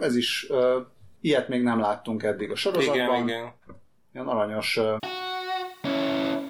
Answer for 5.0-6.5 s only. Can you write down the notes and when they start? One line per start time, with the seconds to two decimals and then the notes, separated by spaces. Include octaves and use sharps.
5.04 F#4
5.85 C#4 E4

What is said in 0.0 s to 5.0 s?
Ez is, uh, ilyet még nem láttunk eddig a sorozatban. Igen, igen. ilyen aranyos,